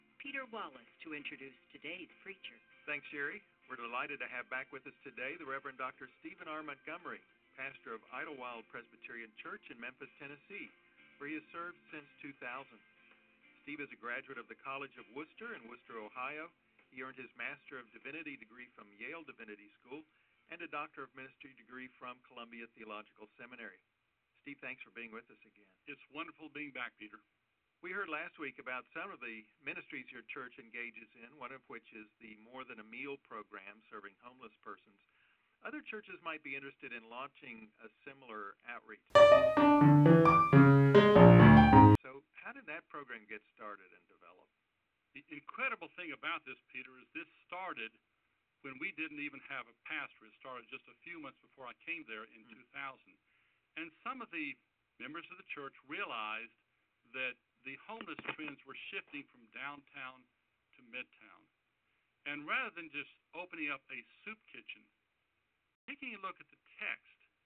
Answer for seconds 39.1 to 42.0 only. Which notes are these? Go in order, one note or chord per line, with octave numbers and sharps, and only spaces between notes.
D5
D#5
D4
D3
E3
D6
C#3
G#3
A#1
D2
G5
G#2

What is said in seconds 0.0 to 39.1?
Peter Wallace, to introduce today's preacher. Thanks, Sherry. We're delighted to have back with us today the Reverend Dr. Stephen R. Montgomery, pastor of Idlewild Presbyterian Church in Memphis, Tennessee, where he has served since 2000. Steve is a graduate of the College of Wooster in Wooster, Ohio. He earned his Master of Divinity degree from Yale Divinity School and a Doctor of Ministry degree from Columbia Theological Seminary. Steve, thanks for being with us again. It's wonderful being back, Peter. We heard last week about some of the ministries your church engages in, one of which is the More Than a Meal program serving homeless persons. Other churches might be interested in launching a similar outreach.